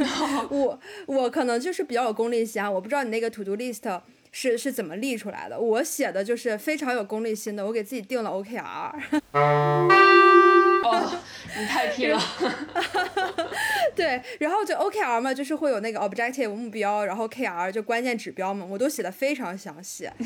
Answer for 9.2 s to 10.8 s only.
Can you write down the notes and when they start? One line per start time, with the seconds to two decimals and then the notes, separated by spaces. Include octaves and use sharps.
9.35 D3
9.63 F4
9.90 G4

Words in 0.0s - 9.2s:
我我可能就是比较有功利心啊，我不知道你那个 to do list 是是怎么立出来的。我写的就是非常有功利心的，我给自己定了 OKR。